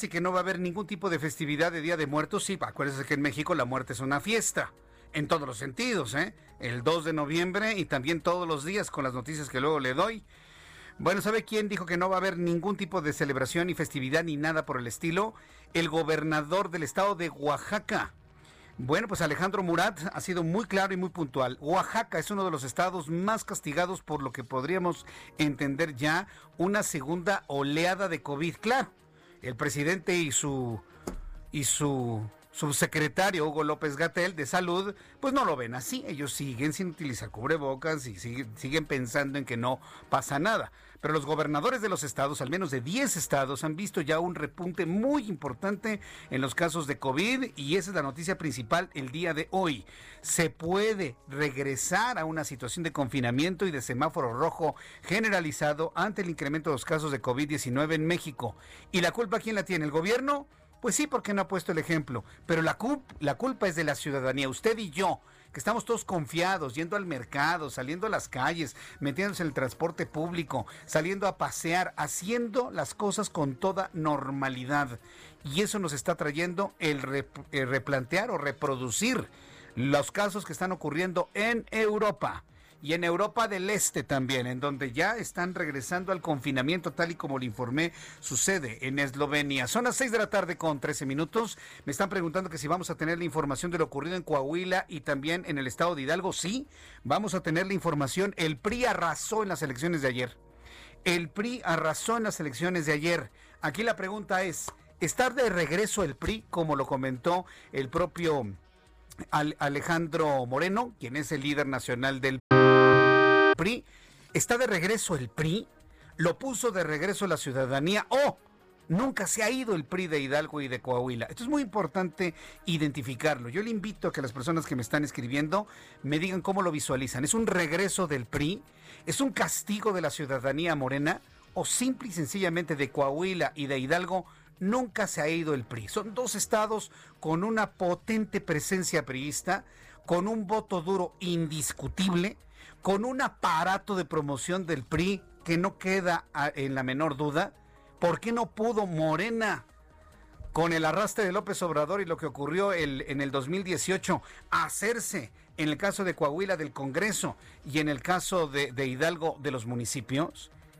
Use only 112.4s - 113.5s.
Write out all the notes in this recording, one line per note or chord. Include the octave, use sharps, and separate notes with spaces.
C3 D#4 G4